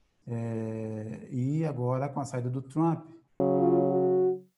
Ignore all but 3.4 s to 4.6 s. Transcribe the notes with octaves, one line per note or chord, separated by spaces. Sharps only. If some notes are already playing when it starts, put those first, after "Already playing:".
Already playing: C#3 F#3
F4
F#4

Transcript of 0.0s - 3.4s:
é, e agora com a saída do Trump,